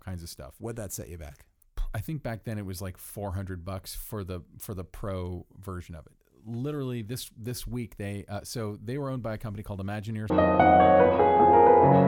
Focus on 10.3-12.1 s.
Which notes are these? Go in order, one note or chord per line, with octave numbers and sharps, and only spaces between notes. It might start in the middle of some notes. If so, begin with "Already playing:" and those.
Already playing: F2 D#3 F#3
D#5
F2 D#3 F#3 F#5
C#5
F2 F3 B4
G#4
F2 F3 G#4
A#4
B4
F#2 C#3 F#3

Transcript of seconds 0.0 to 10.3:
kinds of stuff. What'd that set you back? I think back then it was like 400 bucks for the for the Pro version of it. Literally this this week they uh, so they were owned by a company called Imagineer